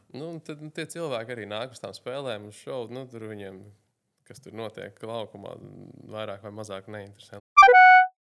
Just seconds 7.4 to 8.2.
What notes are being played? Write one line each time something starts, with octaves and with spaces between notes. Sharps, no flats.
D6
G5
B4
F#5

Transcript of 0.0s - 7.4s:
Nu, tad nu, tie cilvēki arī nāk uz tām spēlēm, uz šovu. Nu, tur viņiem, kas tur notiek laukumā, vairāk vai mazāk neinteresē.